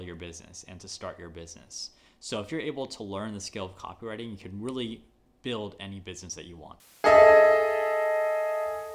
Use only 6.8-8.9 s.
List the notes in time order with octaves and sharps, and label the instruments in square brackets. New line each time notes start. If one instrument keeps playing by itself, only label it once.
[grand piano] G#4 A4 D#5 E5